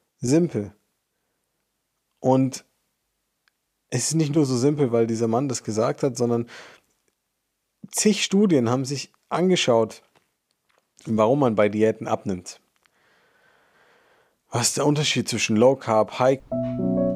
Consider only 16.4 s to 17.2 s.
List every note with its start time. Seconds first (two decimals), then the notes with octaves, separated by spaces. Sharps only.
16.51 B2 E5
16.79 F#3 C#4
16.97 C#5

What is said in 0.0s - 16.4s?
simpel. Und es ist nicht nur so simpel, weil dieser Mann das gesagt hat, sondern zig Studien haben sich angeschaut, warum man bei Diäten abnimmt. Was der Unterschied zwischen Low Carb, High